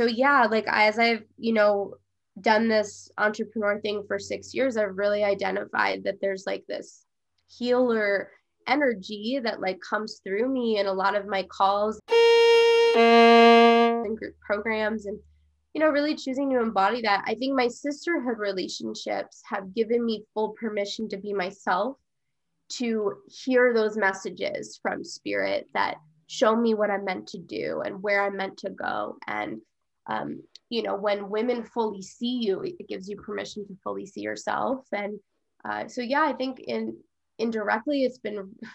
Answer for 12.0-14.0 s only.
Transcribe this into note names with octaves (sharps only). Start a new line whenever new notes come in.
A#4
A#3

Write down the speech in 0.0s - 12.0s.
yeah, like as I've, you know, done this entrepreneur thing for six years, I've really identified that there's like this healer energy that like comes through me in a lot of my calls